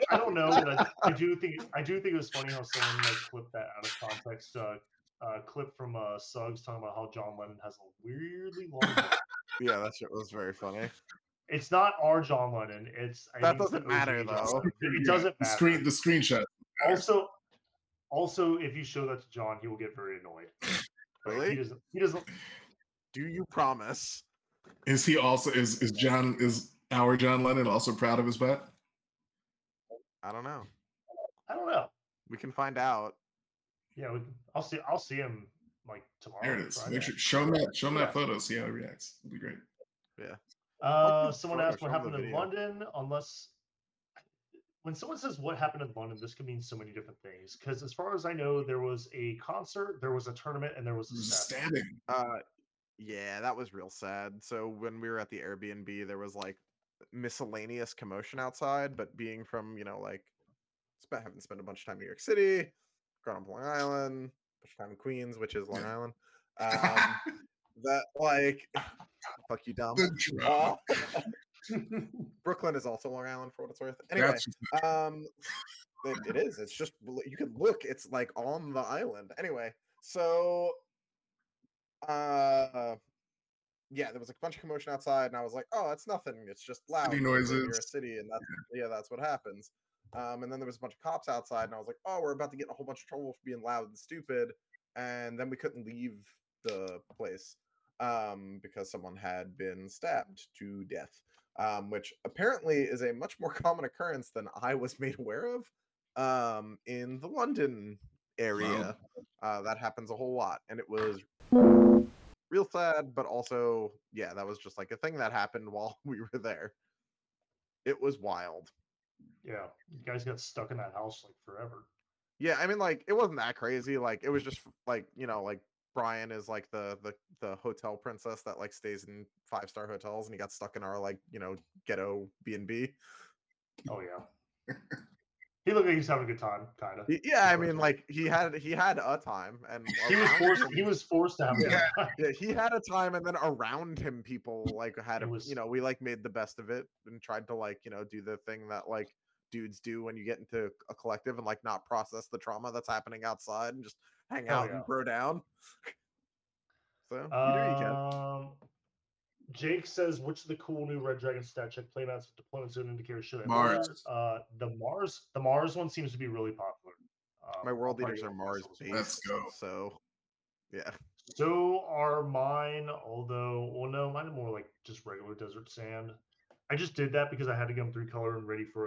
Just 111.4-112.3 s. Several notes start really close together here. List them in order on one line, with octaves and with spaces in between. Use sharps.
B3 B4 D5 A3 F4